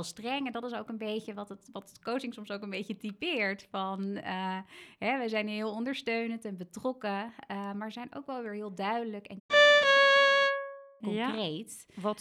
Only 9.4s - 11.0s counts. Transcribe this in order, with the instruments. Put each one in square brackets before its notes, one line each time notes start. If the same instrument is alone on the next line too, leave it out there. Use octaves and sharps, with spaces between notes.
[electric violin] D5
C#5